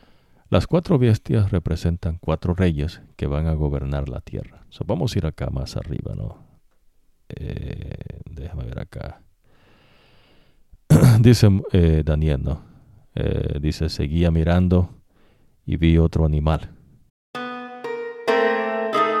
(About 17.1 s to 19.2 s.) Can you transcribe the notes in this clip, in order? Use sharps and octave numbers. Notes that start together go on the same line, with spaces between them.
B3
A#4
A3 A#3 C4 A#4
A3 D#4 G#4 A4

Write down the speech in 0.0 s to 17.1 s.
Las cuatro bestias representan cuatro reyes que van a gobernar la tierra. So, vamos a ir acá más arriba, ¿no? Eh, déjame ver acá. dice eh, Daniel, ¿no? Eh, dice, seguía mirando y vi otro animal.